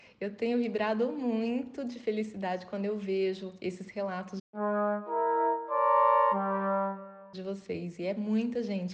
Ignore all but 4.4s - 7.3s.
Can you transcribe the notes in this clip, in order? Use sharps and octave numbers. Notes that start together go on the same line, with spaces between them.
G#3
E4 A#4
A#4 C#5 D5 A5 A#5 C6
G3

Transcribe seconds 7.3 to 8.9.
de vocês, e é muita gente